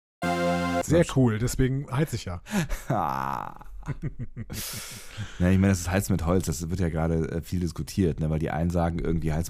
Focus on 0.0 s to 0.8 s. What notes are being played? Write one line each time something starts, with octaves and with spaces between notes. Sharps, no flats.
F2 F3 C4 C5 F5